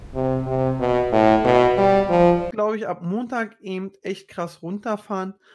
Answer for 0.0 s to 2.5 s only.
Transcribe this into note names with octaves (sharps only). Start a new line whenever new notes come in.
C3
C3
B2
A2
B2
G3
F3